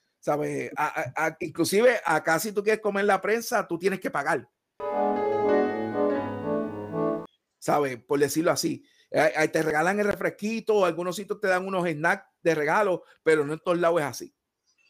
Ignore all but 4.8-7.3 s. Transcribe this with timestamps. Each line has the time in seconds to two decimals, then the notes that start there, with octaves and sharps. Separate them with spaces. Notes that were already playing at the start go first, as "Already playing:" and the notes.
Already playing: G#4 A4 B4 D5
4.91 G#3 B3 D4
5.16 A2 G#4
5.32 G#4
5.40 G#3 B3 D4
5.49 F#4
5.65 A2
5.90 G#3 B3 D4
6.10 C#4
6.15 G#2 B3
6.40 E3 A3 D4
6.65 G#2
6.90 E3 A3 D4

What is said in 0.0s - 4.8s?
¿Sabe? inclusive acá si tú quieres comer la prensa, tú tienes que pagar,